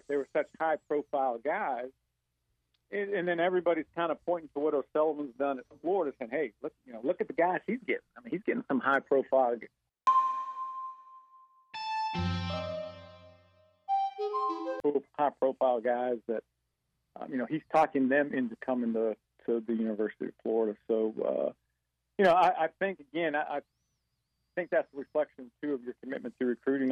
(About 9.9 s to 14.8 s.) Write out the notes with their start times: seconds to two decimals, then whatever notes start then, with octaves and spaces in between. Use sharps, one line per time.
10.07 C6
11.75 A5
12.15 F#2 F3 C4
12.50 D5 D#5
13.88 G5
14.18 G#4
14.33 C6
14.48 E4
14.65 C5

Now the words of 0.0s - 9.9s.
They were such high profile guys. And, and, then everybody's kind of pointing to what O'Sullivan's done at Florida, saying, "Hey, look, you know, look at the guys he's getting. I mean, he's getting some high profile,